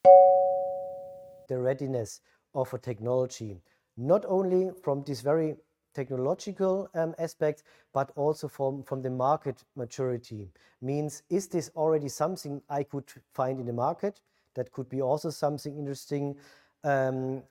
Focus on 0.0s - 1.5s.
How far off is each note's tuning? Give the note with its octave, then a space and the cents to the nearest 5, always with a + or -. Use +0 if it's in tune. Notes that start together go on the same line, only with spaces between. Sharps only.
C#5 +0 F#5 +0